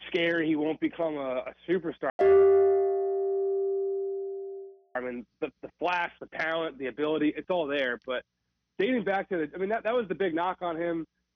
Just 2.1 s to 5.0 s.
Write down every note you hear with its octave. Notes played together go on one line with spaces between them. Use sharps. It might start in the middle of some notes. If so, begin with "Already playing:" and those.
G4 D#5 F5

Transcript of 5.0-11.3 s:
I mean, the, the flash, the talent, the ability, it's all there. But dating back to the, I mean, that, that was the big knock on him